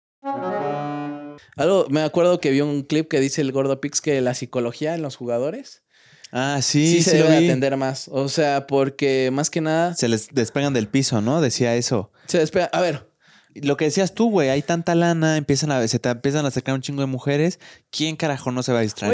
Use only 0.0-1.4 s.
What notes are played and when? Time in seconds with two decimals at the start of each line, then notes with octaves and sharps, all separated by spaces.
0.24 C#4
0.33 B2
0.41 F#3
0.50 G#3
0.58 D3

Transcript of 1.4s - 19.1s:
Algo, me acuerdo que vi un clip que dice el Gordo Pix que la psicología en los jugadores. Ah, sí, sí. se debe atender más. O sea, porque más que nada. Se les despegan del piso, ¿no? Decía eso. Se despega. A ver, lo que decías tú, güey, hay tanta lana, empiezan a, se te empiezan a acercar un chingo de mujeres. ¿Quién carajo no se va a distraer?